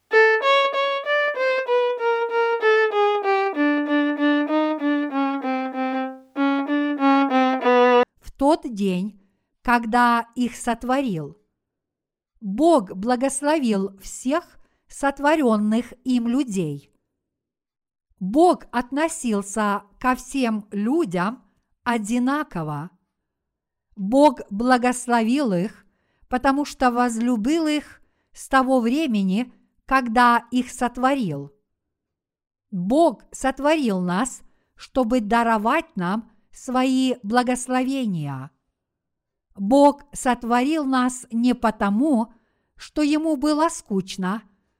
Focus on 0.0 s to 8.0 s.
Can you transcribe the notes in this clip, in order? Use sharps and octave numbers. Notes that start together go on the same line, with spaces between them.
A4
C#5
C#5
D5
C5
B4
A#4
A#4
A4
G#4
G4
D4
D4
D4
D#4
D4
C#4
C4
C4
C#4
D4
C#4
C4
B3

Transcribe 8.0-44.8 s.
в тот день, когда их сотворил. Бог благословил всех сотворенных им людей. Бог относился ко всем людям одинаково. Бог благословил их, потому что возлюбил их с того времени, когда их сотворил. Бог сотворил нас, чтобы даровать нам свои благословения. Бог сотворил нас не потому, что ему было скучно,